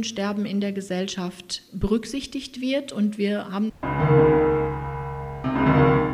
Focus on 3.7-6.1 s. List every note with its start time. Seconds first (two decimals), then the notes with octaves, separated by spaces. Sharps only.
3.83 C#2 C#3
3.99 D#2 D#3
4.18 C#2 C#3
5.44 C3
5.55 C#2 C#3
5.66 D#2 D#3
5.78 D#2 D#3